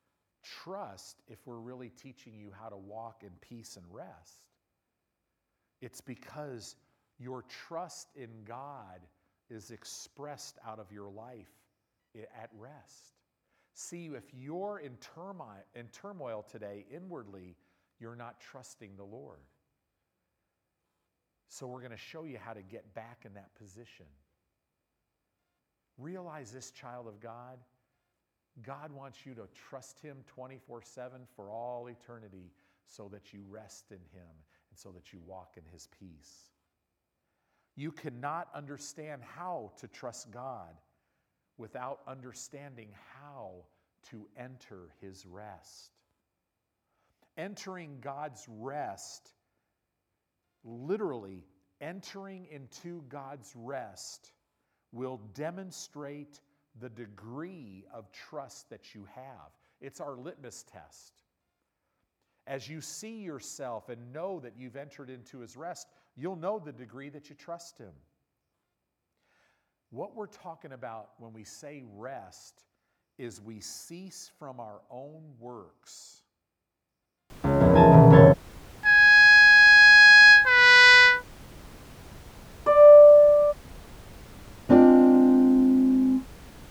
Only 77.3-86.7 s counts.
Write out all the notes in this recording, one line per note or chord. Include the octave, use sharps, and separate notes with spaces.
C#2
A#1 E2
D#4 G#5 A5
D#1 B2 D#3
F#1 C2 E3 C#5 C6 A6
G#5
B4
D5
G#3 C4 D4 F4 D5